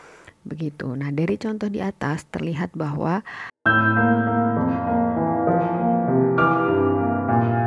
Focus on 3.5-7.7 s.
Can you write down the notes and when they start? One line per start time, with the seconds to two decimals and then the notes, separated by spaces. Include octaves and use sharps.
3.66 A2 E6 G6
3.97 A#3
4.27 A#3
4.56 F2
4.87 A#3
5.16 E3
5.47 F3
5.78 A#3
6.08 C3
6.38 E3 D6 F6
6.67 G2
6.98 A#3
7.28 A#2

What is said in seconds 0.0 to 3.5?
Begitu. Nah, dari contoh di atas terlihat bahwa